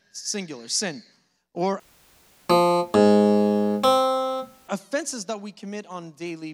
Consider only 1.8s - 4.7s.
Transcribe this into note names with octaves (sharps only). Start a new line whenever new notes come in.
F3
G#2
C4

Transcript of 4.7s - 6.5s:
offenses that we commit on a daily